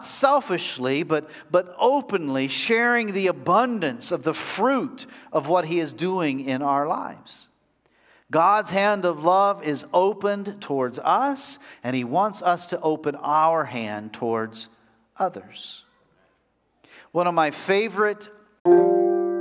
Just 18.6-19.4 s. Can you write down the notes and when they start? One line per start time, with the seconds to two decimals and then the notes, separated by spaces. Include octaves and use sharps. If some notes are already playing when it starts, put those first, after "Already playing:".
18.65 F3
18.71 G4
18.77 G3